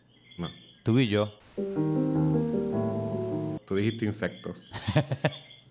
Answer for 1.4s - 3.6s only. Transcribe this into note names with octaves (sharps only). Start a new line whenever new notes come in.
G3
D#3
C4
D#2
A#3
G3
A2
A2
F#3
D#3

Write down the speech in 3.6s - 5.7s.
Tú dijiste insectos.